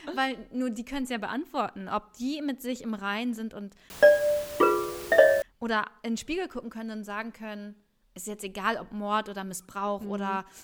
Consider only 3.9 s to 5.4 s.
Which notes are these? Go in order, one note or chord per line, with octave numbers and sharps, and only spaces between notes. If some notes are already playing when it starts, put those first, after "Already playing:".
D5
F4 G#4 B4
E5
C#5 D#5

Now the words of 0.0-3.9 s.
Weil nur die können es ja beantworten, ob die mit sich im Reinen sind und